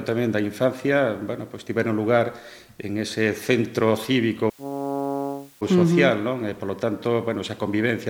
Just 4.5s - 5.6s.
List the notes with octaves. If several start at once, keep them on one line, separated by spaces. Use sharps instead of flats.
C#3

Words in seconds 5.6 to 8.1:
ou social, uh -huh. non? E, eh, polo tanto, bueno, esa convivencia